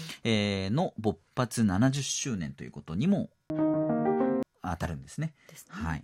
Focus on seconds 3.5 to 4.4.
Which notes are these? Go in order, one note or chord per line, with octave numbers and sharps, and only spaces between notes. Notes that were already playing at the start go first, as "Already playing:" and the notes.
Already playing: D#3
D#4
D#3
A#3
G4
C4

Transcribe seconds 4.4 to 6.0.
当たるんですね。ですねはい。